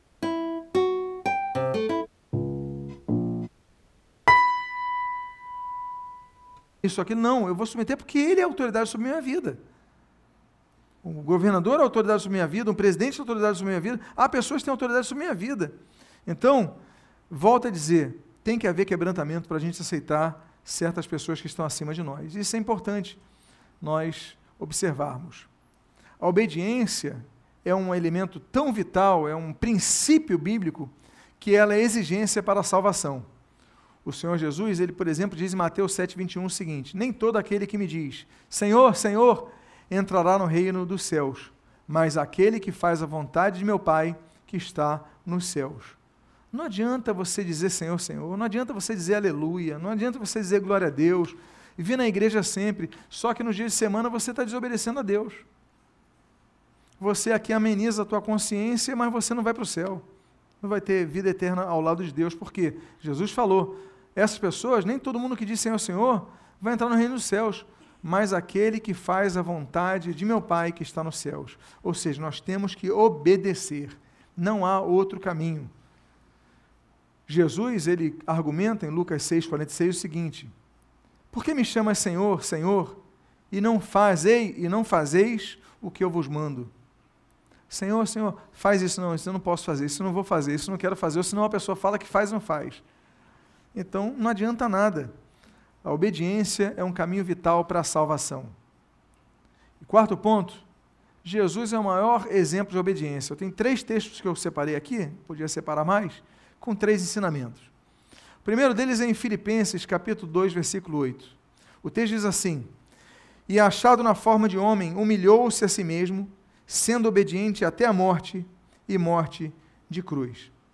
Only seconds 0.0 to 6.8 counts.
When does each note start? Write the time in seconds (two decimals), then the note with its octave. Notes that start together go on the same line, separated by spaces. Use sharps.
0.23 E4
0.75 F#4
1.26 G5
1.55 C3
1.74 A3
1.89 E4
2.33 C#2
3.08 A#1
4.28 B5 B6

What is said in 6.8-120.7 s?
isso aqui, não, eu vou submeter porque ele é autoridade sobre a minha vida. O governador é autoridade sobre a minha vida, um presidente é autoridade sobre a minha vida, há pessoas que têm autoridade sobre a minha vida. Então, volto a dizer, tem que haver quebrantamento para a gente aceitar certas pessoas que estão acima de nós. Isso é importante nós observarmos. A obediência é um elemento tão vital, é um princípio bíblico, que ela é exigência para a salvação. O Senhor Jesus, ele, por exemplo, diz em Mateus 7,21 o seguinte: Nem todo aquele que me diz, Senhor, Senhor, entrará no reino dos céus, mas aquele que faz a vontade de meu Pai que está nos céus. Não adianta você dizer Senhor, Senhor, não adianta você dizer aleluia, não adianta você dizer glória a Deus, e vir na igreja sempre, só que nos dias de semana você está desobedecendo a Deus você aqui ameniza a tua consciência, mas você não vai para o céu. Não vai ter vida eterna ao lado de Deus, porque Jesus falou: essas pessoas, nem todo mundo que diz Senhor, Senhor, vai entrar no reino dos céus, mas aquele que faz a vontade de meu Pai que está nos céus. Ou seja, nós temos que obedecer. Não há outro caminho. Jesus, ele argumenta em Lucas 6:46 o seguinte: Por que me chamas Senhor, Senhor, e não fazei e não fazeis o que eu vos mando? Senhor, Senhor, faz isso não, isso eu não posso fazer, isso eu não vou fazer, isso eu não quero fazer, ou senão a pessoa fala que faz e não faz. Então não adianta nada. A obediência é um caminho vital para a salvação. E quarto ponto, Jesus é o maior exemplo de obediência. Eu tenho três textos que eu separei aqui, podia separar mais, com três ensinamentos. O primeiro deles é em Filipenses, capítulo 2, versículo 8. O texto diz assim: E achado na forma de homem, humilhou-se a si mesmo, sendo obediente até a morte e morte de cruz.